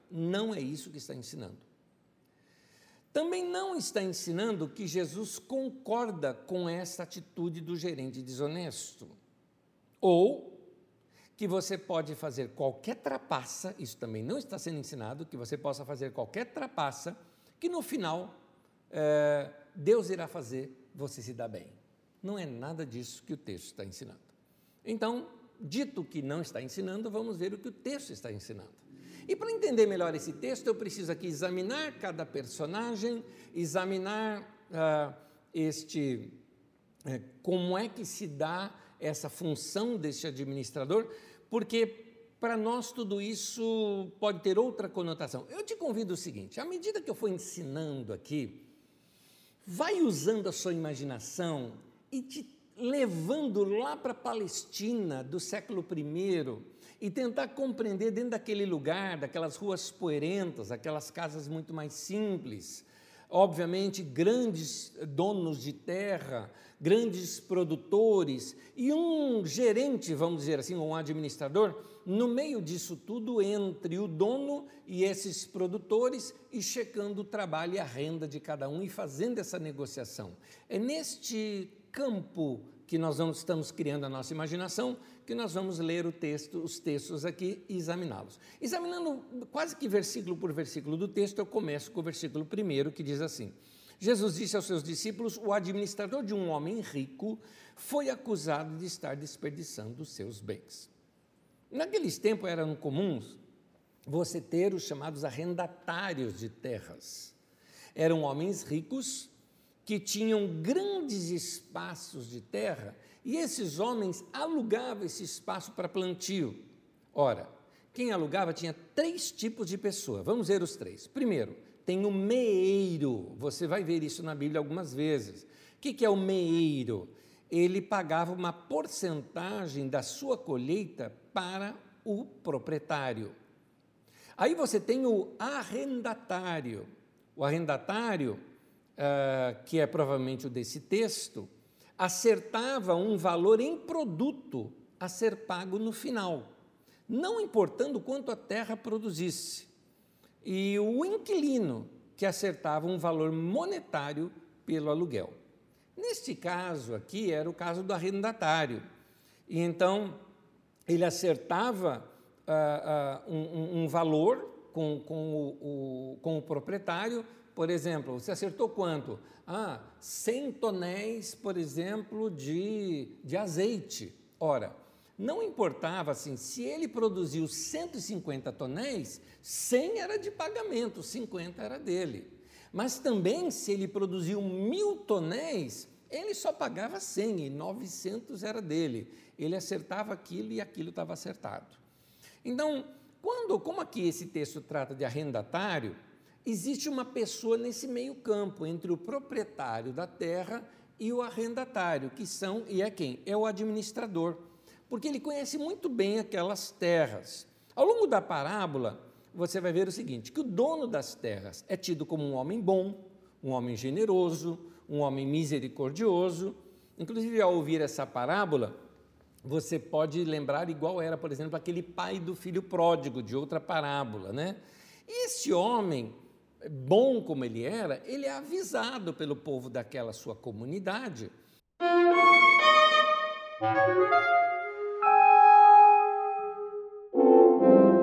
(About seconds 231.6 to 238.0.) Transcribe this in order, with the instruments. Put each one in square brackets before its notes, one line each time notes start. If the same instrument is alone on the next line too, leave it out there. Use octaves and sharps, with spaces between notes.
[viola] F4
C#6
D#5
[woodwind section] A2
C#5
F#4
G#4
F5
[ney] G#4
[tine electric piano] G5 E6 [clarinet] G#5
[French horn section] C4 C#4 F4 F#4 A4 B4
F2 F3 G3 G#3 C4 E4